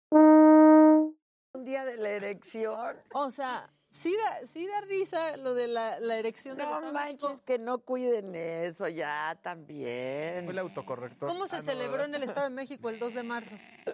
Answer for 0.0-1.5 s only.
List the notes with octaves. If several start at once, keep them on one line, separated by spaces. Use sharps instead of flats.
D#4